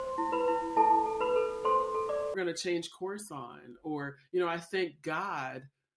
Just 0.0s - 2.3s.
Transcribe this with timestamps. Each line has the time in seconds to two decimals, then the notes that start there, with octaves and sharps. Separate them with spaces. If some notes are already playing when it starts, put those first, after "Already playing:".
Already playing: C5 C6
0.18 E4
0.32 B4 B5
0.48 E4
0.76 E4 A4 A5
1.06 A4
1.20 B4 B5
1.36 A4
1.65 A4 C5 C6
1.94 A4
2.09 D5 D6